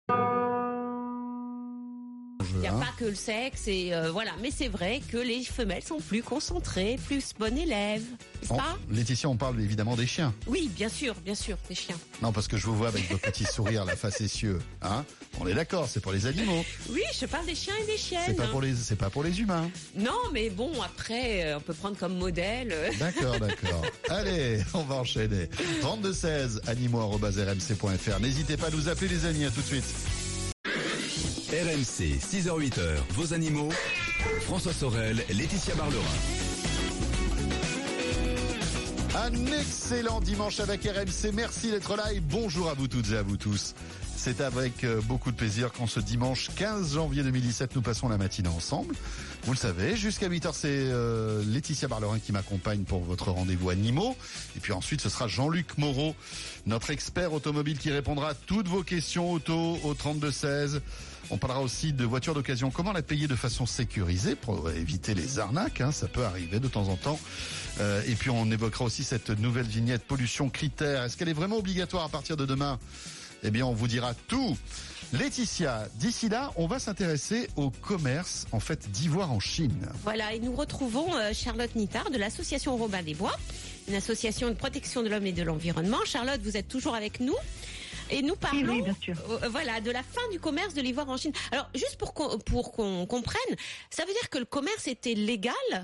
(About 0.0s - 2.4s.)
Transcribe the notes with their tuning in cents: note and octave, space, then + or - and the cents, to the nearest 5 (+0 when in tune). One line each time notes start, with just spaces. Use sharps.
B3 -20